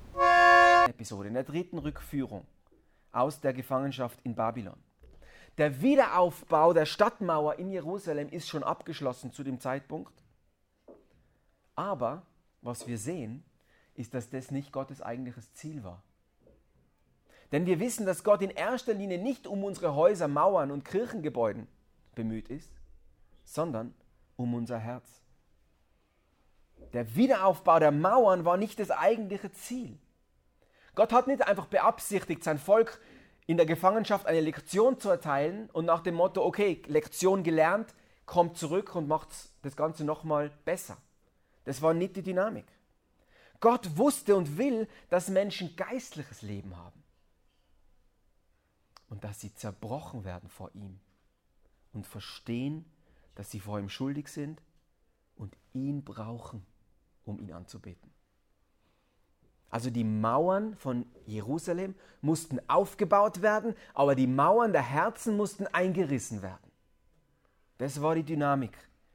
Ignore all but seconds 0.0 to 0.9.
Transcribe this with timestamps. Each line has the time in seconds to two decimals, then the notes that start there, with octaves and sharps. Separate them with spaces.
0.17 F4 C#5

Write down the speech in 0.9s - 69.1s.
Episode, in der dritten Rückführung aus der Gefangenschaft in Babylon. Der Wiederaufbau der Stadtmauer in Jerusalem ist schon abgeschlossen zu dem Zeitpunkt. Aber was wir sehen, ist, dass das nicht Gottes eigentliches Ziel war. Denn wir wissen, dass Gott in erster Linie nicht um unsere Häuser, Mauern und Kirchengebäuden bemüht ist, sondern um unser Herz. Der Wiederaufbau der Mauern war nicht das eigentliche Ziel. Gott hat nicht einfach beabsichtigt, sein Volk in der Gefangenschaft eine Lektion zu erteilen und nach dem Motto, okay, Lektion gelernt, kommt zurück und macht das Ganze nochmal besser. Das war nicht die Dynamik. Gott wusste und will, dass Menschen geistliches Leben haben und dass sie zerbrochen werden vor ihm und verstehen, dass sie vor ihm schuldig sind und ihn brauchen, um ihn anzubeten. Also die Mauern von Jerusalem mussten aufgebaut werden, aber die Mauern der Herzen mussten eingerissen werden. Das war die Dynamik